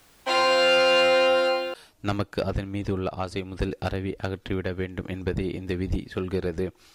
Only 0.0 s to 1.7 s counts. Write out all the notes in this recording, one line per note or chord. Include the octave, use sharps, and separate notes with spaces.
C4 F4 F5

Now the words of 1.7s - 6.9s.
நமக்கு அதன் மீது உள்ள ஆசை முதல் அறவி அகற்றிவிட வேண்டும் என்பதை இந்த விதி சொல்கிறது.